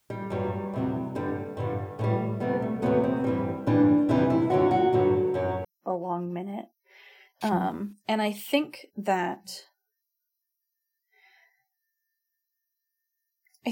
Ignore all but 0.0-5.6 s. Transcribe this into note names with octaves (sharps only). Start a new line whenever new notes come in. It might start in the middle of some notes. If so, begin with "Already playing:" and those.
G3
G2 F#3 G3
E2 C3 F#3
G2 D3 G3
G2 D3 G3
A2 E3 G3 A3
D2 C3 G3 B3
A3
E2 C3 F#3 B3
C4
G2 E3 G3
G2 E3 G3 D4
E2 C3 E3 G3 E4
E4
F#2 D3 F#3 F#4
F#4
G2 D3 F#3
F#2 F#3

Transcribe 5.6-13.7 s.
a long minute, um, and I think that. I